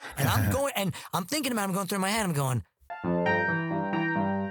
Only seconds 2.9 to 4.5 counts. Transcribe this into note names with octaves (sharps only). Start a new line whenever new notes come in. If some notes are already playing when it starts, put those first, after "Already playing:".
Already playing: F5 A5
F2
G2 G5 A#5
E3
G2
E3 G5 A#5
G2